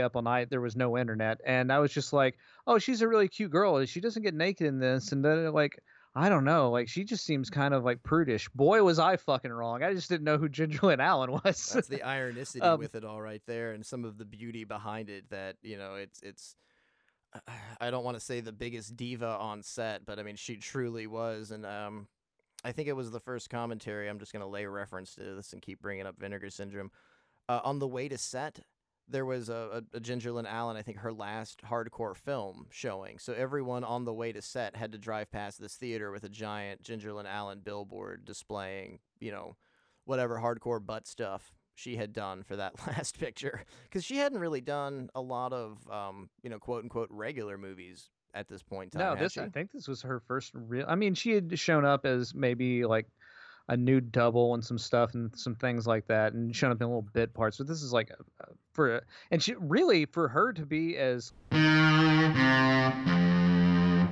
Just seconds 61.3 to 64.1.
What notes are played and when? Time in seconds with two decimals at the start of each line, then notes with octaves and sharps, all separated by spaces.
61.53 D#3
62.35 C3
63.06 F2